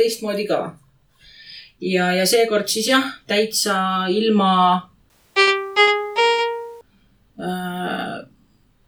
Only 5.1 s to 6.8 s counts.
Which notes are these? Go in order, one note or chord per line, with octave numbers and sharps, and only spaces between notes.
G4
G#4
A#4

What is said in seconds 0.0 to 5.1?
teistmoodi ka. ja, ja seekord siis jah, täitsa ilma